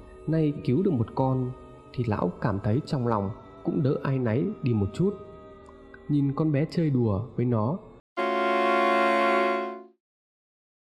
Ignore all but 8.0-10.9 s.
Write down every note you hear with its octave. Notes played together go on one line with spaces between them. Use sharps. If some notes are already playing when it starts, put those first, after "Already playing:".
A3 C#4 F4 F#4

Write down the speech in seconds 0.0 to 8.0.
nay cứu được một con thì lão cảm thấy trong lòng cũng đỡ ai náy đi một chút. Nhìn con bé chơi đùa với nó,